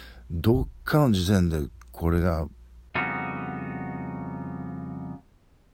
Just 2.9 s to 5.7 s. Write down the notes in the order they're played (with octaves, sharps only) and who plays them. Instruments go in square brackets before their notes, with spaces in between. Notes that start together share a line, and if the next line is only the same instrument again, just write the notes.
[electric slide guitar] F2 C#3 G3 B3 D#4 F#4